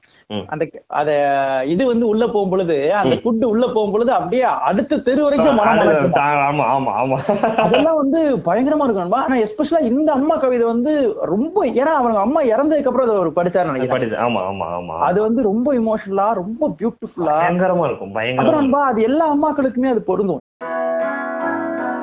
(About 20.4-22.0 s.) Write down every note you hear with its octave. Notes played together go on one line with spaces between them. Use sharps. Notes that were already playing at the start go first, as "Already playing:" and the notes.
E3 B3 F#4 C#5
E3 G#3 C#4
G#2 F#3 C#4 E4
B2 F#3 B3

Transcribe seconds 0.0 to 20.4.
அந்த அத இது வந்து உள்ள போகும் பொழுது அந்த ஃபுட் உள்ள போகும் பொழுது அப்படியே அடுத்த தெரு வரைக்கும் மனம். ஆமா ஆமா ஆமா. அதெல்லாம் வந்து பயங்கரமா இருக்கும். ஆனா எஸ்பெஷலா இந்த அம்மா கவிதை வந்து ரொம்ப ஏன்னா அவங்க அம்மா இறந்ததுக்கு அப்புறம் அதை ஒரு படிச்சாரு நினைக்கிறேன். ஆமா ஆமா ஆமா. அது வந்து ரொம்ப இமோஷனலா ரொம்ப பியூட்டிஃபுல்லா பயங்கரமா இருக்கும் அப்புறம் பயங்கரமா அது எல்லா அம்மாக்களுக்குமே அது பொருந்தும்.